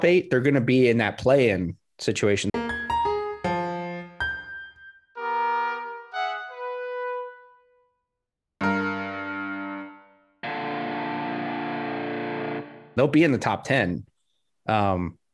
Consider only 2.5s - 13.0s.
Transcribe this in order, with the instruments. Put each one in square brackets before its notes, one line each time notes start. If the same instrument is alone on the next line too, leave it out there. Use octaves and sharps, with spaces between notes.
[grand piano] A#3
G#6
A#5
G#4
F3
G6
[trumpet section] B3 G4 A#4
G#4 E5 F#5
B4
[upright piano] G2 A#4
[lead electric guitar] A#2 D3